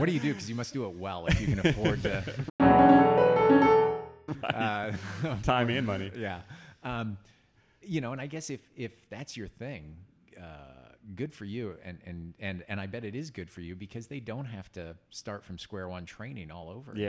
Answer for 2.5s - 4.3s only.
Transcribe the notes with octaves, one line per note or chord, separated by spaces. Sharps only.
E2 B2 F#3 C#4
B3
C#4
C#4
A4
B4
A4
C#4
A4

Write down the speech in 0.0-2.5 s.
what do you do? Because you must do it well if you can afford to